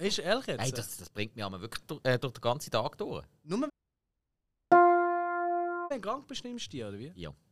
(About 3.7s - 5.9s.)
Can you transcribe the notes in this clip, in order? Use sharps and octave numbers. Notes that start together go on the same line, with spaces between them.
F4